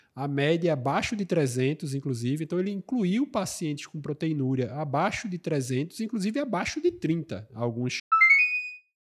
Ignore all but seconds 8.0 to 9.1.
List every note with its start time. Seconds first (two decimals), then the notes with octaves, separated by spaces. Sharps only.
8.12 E6
8.21 C7
8.30 C#7
8.39 D#7